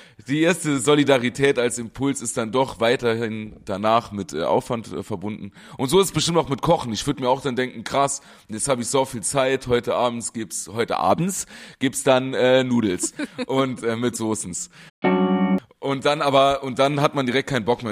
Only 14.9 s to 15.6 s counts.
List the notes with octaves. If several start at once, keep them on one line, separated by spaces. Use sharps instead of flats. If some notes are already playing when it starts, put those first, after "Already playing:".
G2 F#3 C#4 D4 F#4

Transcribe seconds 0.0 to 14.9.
die erste Solidarität als Impuls ist dann doch weiterhin danach mit äh, Aufwand äh, verbunden. Und so ist es bestimmt auch mit Kochen. Ich würde mir auch dann denken, krass, jetzt habe ich so viel Zeit, heute abends gibt's, heute abends gibt's dann äh, Nudels und äh, mit Soßens.